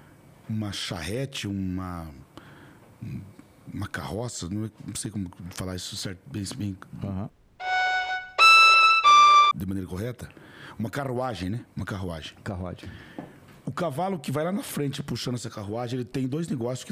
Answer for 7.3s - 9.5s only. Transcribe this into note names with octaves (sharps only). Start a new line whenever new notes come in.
F#5
E6
D6